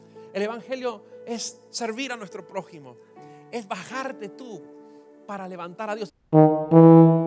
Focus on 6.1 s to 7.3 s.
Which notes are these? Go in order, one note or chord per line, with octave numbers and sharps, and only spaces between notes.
D#3
E3